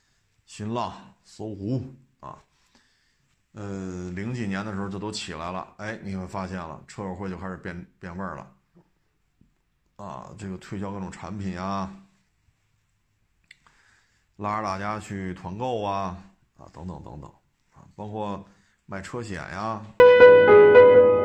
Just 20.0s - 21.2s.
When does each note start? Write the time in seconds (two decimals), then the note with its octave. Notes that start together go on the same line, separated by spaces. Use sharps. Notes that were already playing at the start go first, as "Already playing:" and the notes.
Already playing: B4
20.20 B4
20.48 G#4
20.75 B4
20.94 B4